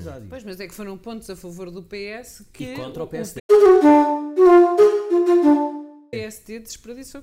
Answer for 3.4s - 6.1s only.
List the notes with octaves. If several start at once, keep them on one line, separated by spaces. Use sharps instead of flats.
G#4
G#4
F#4
D4
F#4
F4
G#4
F4
F4
D4